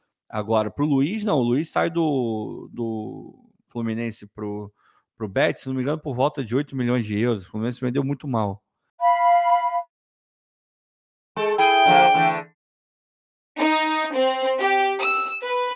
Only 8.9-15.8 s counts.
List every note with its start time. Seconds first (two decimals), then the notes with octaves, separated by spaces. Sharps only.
9.00 F5 B5
11.36 G#3 A4
11.58 E4 G#4 G5
11.86 D3 F3 A#3
12.14 D3 E3 A3
13.59 D#4
14.14 C4
14.60 G4
15.00 E6
15.43 B4